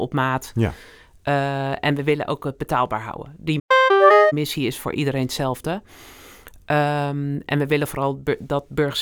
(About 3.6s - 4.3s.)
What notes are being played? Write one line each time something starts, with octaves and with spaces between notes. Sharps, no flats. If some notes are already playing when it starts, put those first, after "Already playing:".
C5
G4
D5
G#4 D#5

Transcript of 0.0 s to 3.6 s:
op maat. Ja. Eh, en we willen ook het betaalbaar houden. Die